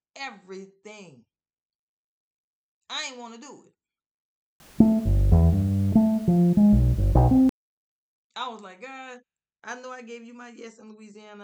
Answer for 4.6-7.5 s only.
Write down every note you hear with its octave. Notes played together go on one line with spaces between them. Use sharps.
A3
G1
E2
G2
A3
F3
G#3
B1
G1
B1
C4